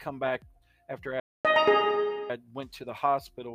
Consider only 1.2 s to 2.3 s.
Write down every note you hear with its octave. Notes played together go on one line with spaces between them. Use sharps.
D#5
A#5
G#4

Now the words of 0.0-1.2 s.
come back after